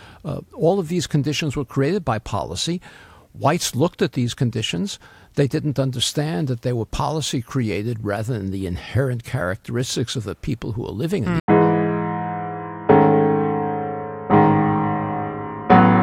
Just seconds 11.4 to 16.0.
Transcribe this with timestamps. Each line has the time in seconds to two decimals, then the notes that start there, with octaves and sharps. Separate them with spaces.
11.48 G#2 E3 G#3
12.89 G#2 D#3 A3 C#4
14.30 A1 G#2 D#3
15.70 A1 A2 F#3 B3 F#4